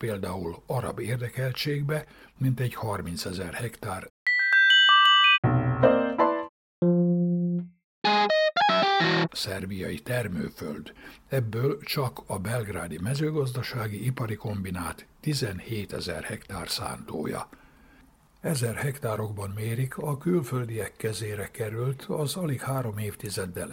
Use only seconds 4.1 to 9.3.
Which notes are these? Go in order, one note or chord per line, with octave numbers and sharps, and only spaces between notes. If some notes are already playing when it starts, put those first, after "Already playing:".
B6
G6
G6
F#7
D6
F#7
D#7
F1 B1
A#3 C4 C5 D5 D#5
E4 B4 D5 A5 C6
F3
G#3 G#4
D#5
F5 G#5
F#3 E5
G4
E3 F#4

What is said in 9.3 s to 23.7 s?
szerbiai termőföld. Ebből csak a belgrádi mezőgazdasági ipari kombinát 17 ezer hektár szántója. Ezer hektárokban mérik, a külföldiek kezére került az alig három évtizeddel